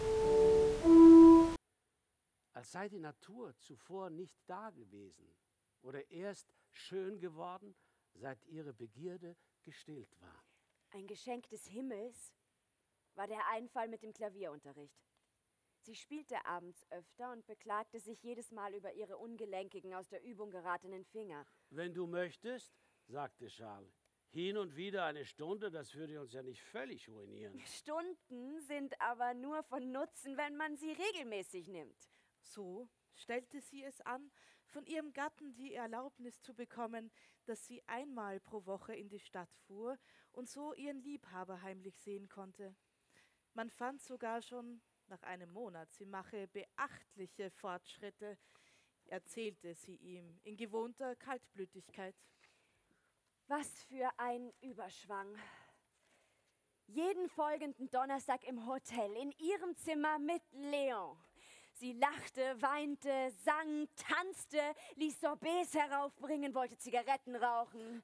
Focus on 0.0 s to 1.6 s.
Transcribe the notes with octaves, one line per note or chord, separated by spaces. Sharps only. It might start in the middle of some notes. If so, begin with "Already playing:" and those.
Already playing: A4
D3 F#3
E4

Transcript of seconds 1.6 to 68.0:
Als sei die Natur zuvor nicht da gewesen oder erst schön geworden, seit ihre Begierde gestillt war. Ein Geschenk des Himmels war der Einfall mit dem Klavierunterricht. Sie spielte abends öfter und beklagte sich jedes Mal über ihre ungelenkigen, aus der Übung geratenen Finger. Wenn du möchtest, sagte Charles, hin und wieder eine Stunde, das würde uns ja nicht völlig ruinieren. Stunden sind aber nur von Nutzen, wenn man sie regelmäßig nimmt. So stellte sie es an, von ihrem Gatten die Erlaubnis zu bekommen, dass sie einmal pro Woche in die Stadt fuhr und so ihren Liebhaber heimlich sehen konnte. Man fand sogar schon nach einem Monat, sie mache beachtliche Fortschritte, erzählte sie ihm in gewohnter Kaltblütigkeit. Was für ein Überschwang. Jeden folgenden Donnerstag im Hotel, in ihrem Zimmer mit Leon. Sie lachte, weinte, sang, tanzte, ließ Sorbets heraufbringen, wollte Zigaretten rauchen.